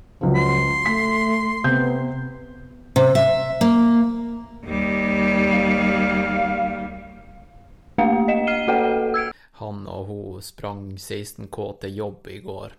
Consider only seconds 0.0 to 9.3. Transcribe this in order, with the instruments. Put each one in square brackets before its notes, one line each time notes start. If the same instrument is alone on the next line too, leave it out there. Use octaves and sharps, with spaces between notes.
[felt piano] C#2 F3 [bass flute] F#3
[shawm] C6
[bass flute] A3 [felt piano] B6
[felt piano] C3 G6 [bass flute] B3
[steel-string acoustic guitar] C3
E5
A#3
[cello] D#2 G3
[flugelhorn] F5
[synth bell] A3 A#3 D4 G4 F5
D#5 F5 E7
F6 C7 D#7 G7
A#3 F#4 A4 B4 F#5 G5
E6 G#6 C#7 D7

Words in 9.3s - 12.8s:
han og hun sprang 16K til jobb i går.